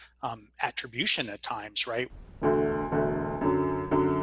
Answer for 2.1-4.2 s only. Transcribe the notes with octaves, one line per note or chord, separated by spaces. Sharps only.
E1 D2 D3 A3 F#4
E1 D2 D3 A3 F#4
F#2 D3 F#3
F#2 D3 F#3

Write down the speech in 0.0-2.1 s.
um, attribution at times, right?